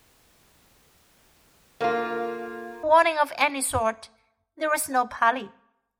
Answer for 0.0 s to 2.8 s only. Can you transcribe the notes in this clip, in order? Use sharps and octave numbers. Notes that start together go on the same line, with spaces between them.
A#3 F4 A4 A#4 F5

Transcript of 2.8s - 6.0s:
warning of any sort, there was no Polly.